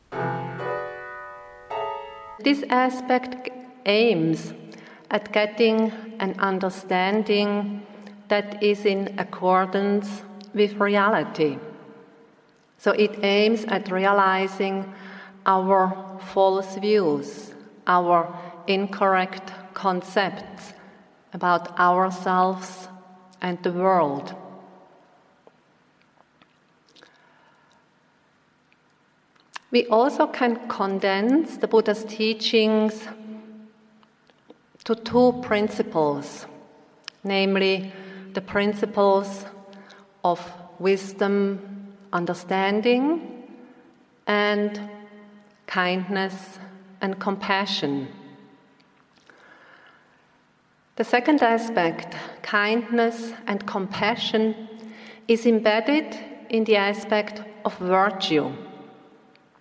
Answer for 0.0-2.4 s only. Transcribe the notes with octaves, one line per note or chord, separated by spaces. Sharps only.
C3 E3 F3 A4
F#4 G#4 B4 D5
G#4 A4 C#5 E5 A5 A#5